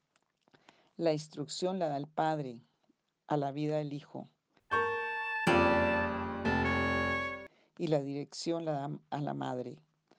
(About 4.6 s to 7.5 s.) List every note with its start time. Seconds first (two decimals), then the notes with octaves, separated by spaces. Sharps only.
4.71 A#4 A5 C#6 G6
5.47 F#1 F2 G3 F4 A5
6.45 F1 A5
6.65 C#5